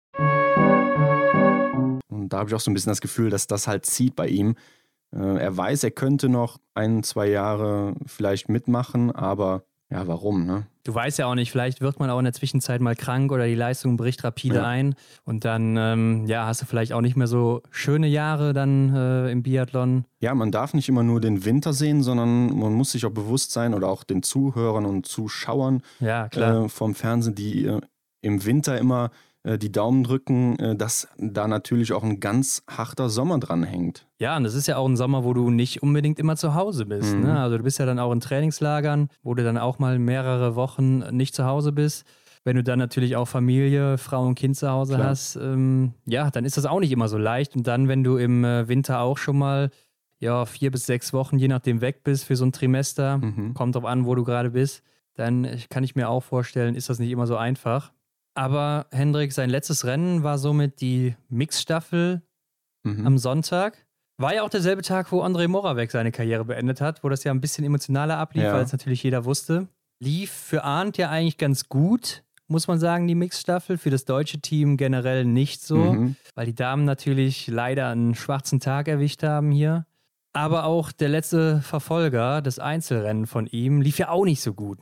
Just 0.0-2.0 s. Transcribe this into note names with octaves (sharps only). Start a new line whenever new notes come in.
D3 C#5
G3 B3 D4
D3 C#5
G3 B3 D4
C3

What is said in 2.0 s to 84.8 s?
Und da habe ich auch so ein bisschen das Gefühl, dass das halt zieht bei ihm. Äh, er weiß, er könnte noch ein, zwei Jahre vielleicht mitmachen, aber ja, warum, ne? Du weißt ja auch nicht, vielleicht wird man auch in der Zwischenzeit mal krank oder die Leistung bricht rapide Ja. ein und dann, ähm, ja, hast du vielleicht auch nicht mehr so schöne Jahre dann äh, im Biathlon. Ja, man darf nicht immer nur den Winter sehen, sondern man muss sich auch bewusst sein oder auch den Zuhörern und Zuschauern Ja, äh, vom Fernsehen, die äh, im Winter immer die Daumen drücken, äh, dass da natürlich auch ein ganz harter Sommer dran hängt. Ja, und das ist ja auch ein Sommer, wo du nicht unbedingt immer zu Hause bist. Mhm. Ne? Also du bist ja dann auch in Trainingslagern, wo du dann auch mal mehrere Wochen nicht zu Hause bist. Wenn du dann natürlich auch Familie, Frau und Kind zu Hause Klar. hast, ähm, ja, dann ist das auch nicht immer so leicht. Und dann, wenn du im äh, Winter auch schon mal ja, vier bis sechs Wochen, je nachdem, weg bist für so ein Trimester, Mhm. kommt drauf an, wo du gerade bist, dann äh, kann ich mir auch vorstellen, ist das nicht immer so einfach. Aber Hendrik, sein letztes Rennen war somit die Mixstaffel Mhm. am Sonntag. War ja auch derselbe Tag, wo André Moravec seine Karriere beendet hat, wo das ja ein bisschen emotionaler ablief, Ja. weil es natürlich jeder wusste. Lief für Arndt ja eigentlich ganz gut, muss man sagen, die Mixstaffel. Für das deutsche Team generell nicht so, Mhm. weil die Damen natürlich leider einen schwarzen Tag erwischt haben hier. Aber auch der letzte Verfolger, das Einzelrennen von ihm, lief ja auch nicht so gut.